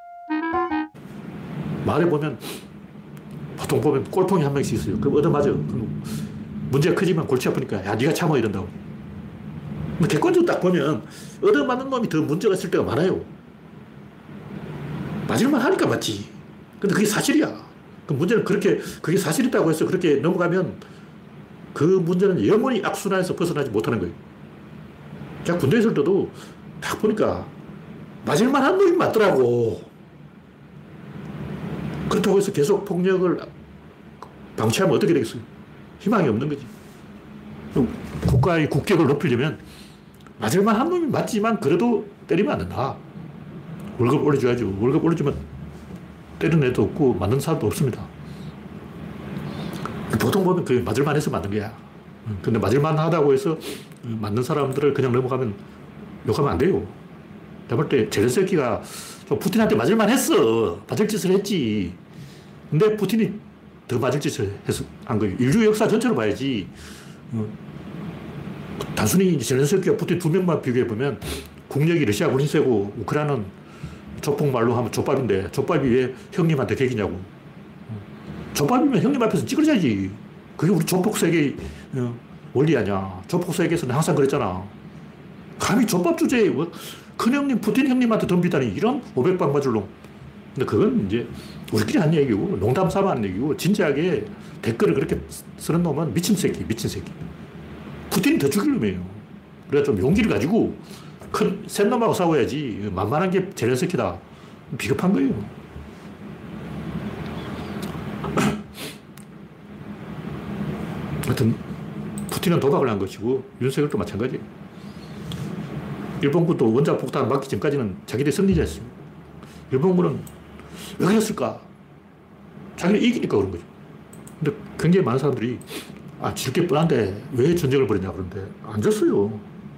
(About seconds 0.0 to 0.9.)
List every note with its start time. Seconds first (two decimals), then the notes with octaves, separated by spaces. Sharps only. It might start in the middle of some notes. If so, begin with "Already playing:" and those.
Already playing: F5
0.30 D#4
0.42 E4
0.53 F4 F#5
0.70 D#4 G#5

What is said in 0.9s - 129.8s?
말해 보면, 보통 보면 꼴통이 한 명씩 있어요. 그럼 얻어맞아. 문제가 크지만 골치 아프니까, 야, 네가 참아 이런다고. 객관적으로 딱 보면, 얻어맞는 놈이 더 문제가 있을 때가 많아요. 맞을만 하니까 맞지. 근데 그게 사실이야. 그 문제는 그렇게, 그게 사실이라고 해서 그렇게 넘어가면 그 문제는 영원히 악순환에서 벗어나지 못하는 거예요. 제가 군대에 있을 때도 딱 보니까 맞을만 한 놈이 맞더라고. 그렇다고 해서 계속 폭력을 방치하면 어떻게 되겠어요? 희망이 없는 거지. 국가의 국격을 높이려면 맞을만 한 놈이 맞지만 그래도 때리면 안 된다. 월급 올려줘야죠. 월급 올려주면 때리는 애도 없고 맞는 사람도 없습니다. 보통 보면 그 맞을만 해서 맞는 거야. 근데 맞을만 하다고 해서 맞는 사람들을 그냥 넘어가면 욕하면 안 돼요. 내가 볼때 제레스키가 좀 푸틴한테 맞을만 했어. 맞을 짓을 했지. 근데 푸틴이 더 맞을 짓을 해서 한 거예요. 인류 역사 전체로 봐야지. 어. 단순히 제레스키와 푸틴 두 명만 비교해보면 국력이 러시아가 훨씬 세고 우크라이나는 조폭말로 하면 족밥인데 족밥이 왜 형님한테 객이냐고. 족밥이면 형님 앞에서 찌그러져야지. 그게 우리 조폭 세계 어, 원리 아니야. 조폭 세계에서는 항상 그랬잖아. 감히 족밥 주제에 뭐, 큰 형님, 푸틴 형님한테 덤비다니 이런 500방 맞을 놈. 근데 그건 이제 우리끼리 한 얘기고 농담 삼아 하는 얘기고 진지하게 댓글을 그렇게 쓰는 놈은 미친 새끼, 미친 새끼. 푸틴이 더 죽일 놈이에요. 그래야 좀 용기를 가지고 큰, 센 놈하고 싸워야지. 만만한 게 제레스키다. 비겁한 거예요. 하여튼, 푸틴은 도박을 한 것이고, 윤석열도 마찬가지예요. 일본군도 원자 폭탄 맞기 전까지는 자기들이 승리자였습니다. 일본군은 왜 그랬을까? 자기는 이기니까 그런 거죠. 근데 굉장히 많은 사람들이, 아, 질게 뻔한데 왜 전쟁을 벌였냐 그런데, 안 졌어요.